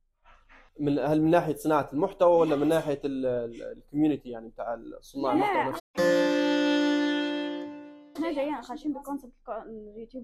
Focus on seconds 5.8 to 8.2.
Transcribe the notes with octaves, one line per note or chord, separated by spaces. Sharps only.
F3 D4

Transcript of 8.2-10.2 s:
إحنا جايين خاشين ب concept اليوتيوب